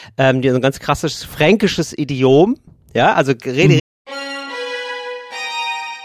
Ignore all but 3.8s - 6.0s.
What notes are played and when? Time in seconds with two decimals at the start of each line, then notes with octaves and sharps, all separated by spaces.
4.08 C#4 F6
4.50 B4 G#5
5.30 G5 A#5 D#6 A#6